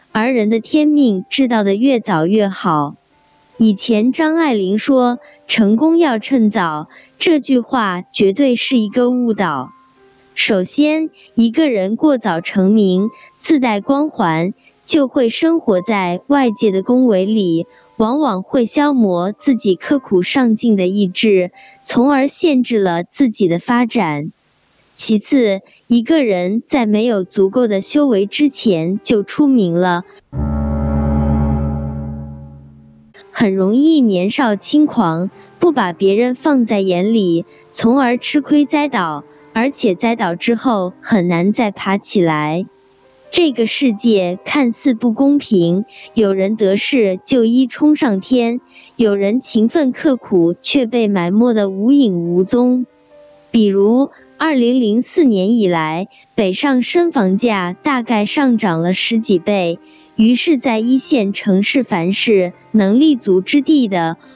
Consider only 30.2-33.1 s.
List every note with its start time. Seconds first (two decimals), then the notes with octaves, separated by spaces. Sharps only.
30.33 D2 C#3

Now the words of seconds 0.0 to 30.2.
而人的天命知道的越早越好。以前张爱玲说“成功要趁早”，这句话绝对是一个误导。首先，一个人过早成名，自带光环，就会生活在外界的恭维里。往往会消磨自己刻苦上进的意志，从而限制了自己的发展。其次，一个人在没有足够的修为之前就出名了，